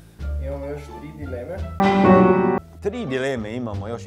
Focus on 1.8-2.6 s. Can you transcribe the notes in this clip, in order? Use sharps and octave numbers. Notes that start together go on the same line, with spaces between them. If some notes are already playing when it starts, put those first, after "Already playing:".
Already playing: G3 G4
F#3 F#4